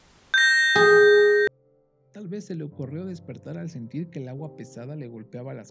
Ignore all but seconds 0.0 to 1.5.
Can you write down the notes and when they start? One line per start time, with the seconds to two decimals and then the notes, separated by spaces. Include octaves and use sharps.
0.34 G6 A#6
0.76 G#4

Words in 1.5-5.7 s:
Tal vez se le ocurrió despertar al sentir que el agua pesada le golpeaba las